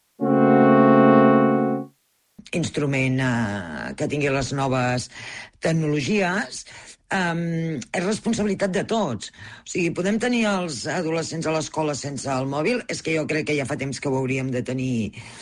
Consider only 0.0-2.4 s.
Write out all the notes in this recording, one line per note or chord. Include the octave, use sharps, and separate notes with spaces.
C#3 A3 A#3 C4 F#4